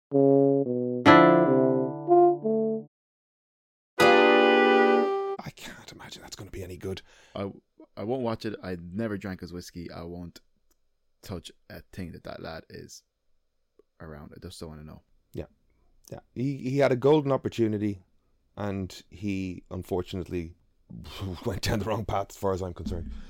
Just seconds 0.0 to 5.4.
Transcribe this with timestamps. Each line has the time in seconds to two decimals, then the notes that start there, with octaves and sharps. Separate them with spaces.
0.13 C#3
0.66 B2
1.06 D3 F3 D4 E4
1.46 C3
2.09 F4
2.44 A3
4.00 A#3 D4 F4 G4 G#4 B4 G#5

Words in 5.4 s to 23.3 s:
I can't imagine that's going to be any good. I I won't watch it. I never drank his whiskey. I won't touch a thing that that lad is around. I just don't want to know. Yeah. He he had a golden opportunity, and he unfortunately went down the wrong path, as far as I'm concerned.